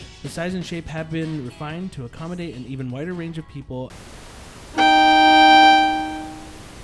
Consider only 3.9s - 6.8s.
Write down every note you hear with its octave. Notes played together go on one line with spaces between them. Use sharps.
D#4 G5